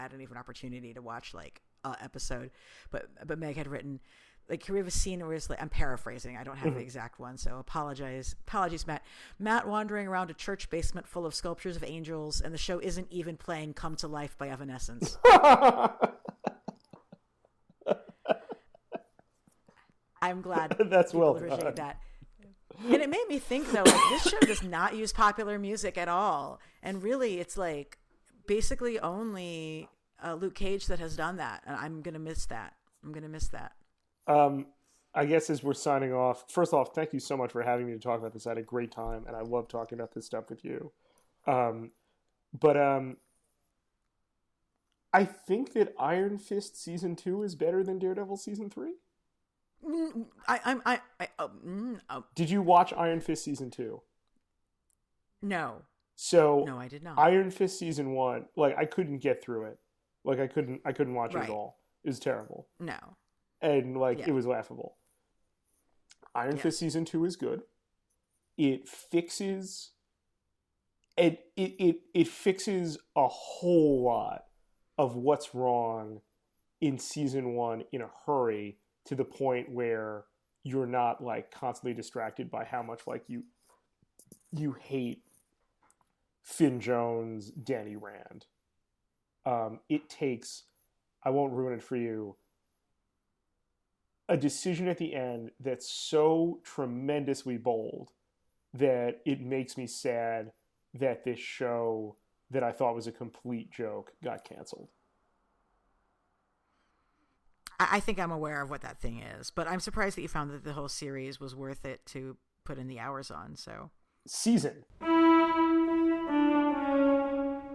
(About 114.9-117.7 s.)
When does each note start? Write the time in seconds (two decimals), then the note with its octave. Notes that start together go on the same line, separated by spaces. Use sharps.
115.02 E4
115.87 E4
116.29 D4
116.70 C#4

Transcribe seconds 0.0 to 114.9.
had even opportunity to watch like a episode. But but Meg had written like we have a scene where it's like I'm paraphrasing. I don't have the exact one, so apologize. Apologies, Matt. Matt wandering around a church basement full of sculptures of angels, and the show isn't even playing "Come to Life" by Evanescence. I'm glad That's well appreciate done. that. And it made me think though, like this show does not use popular music at all, and really, it's like basically only uh, Luke Cage that has done that, and I'm gonna miss that. I'm gonna miss that. Um, I guess as we're signing off, first off, thank you so much for having me to talk about this. I had a great time, and I love talking about this stuff with you. Um, but um, I think that Iron Fist season two is better than Daredevil season three. I, I'm I, I oh, mm, oh, Did you watch Iron Fist season two? no, So no, I did not. Iron Fist season one, like I couldn't get through it. Like I couldn't, I couldn't watch it at all. It was terrible, no, and like Yeah. it was laughable. Iron Yeah. Fist season two is good. It fixes, it it it it fixes a whole lot of what's wrong in season one in a hurry to the point where you're not like constantly distracted by how much like you you hate Finn Jones, Danny Rand. Um, it takes, I won't ruin it for you, a decision at the end that's so tremendously bold that it makes me sad that this show that I thought was a complete joke got canceled. I think I'm aware of what that thing is, but I'm surprised that you found that the whole series was worth it to put in the hours on. So season,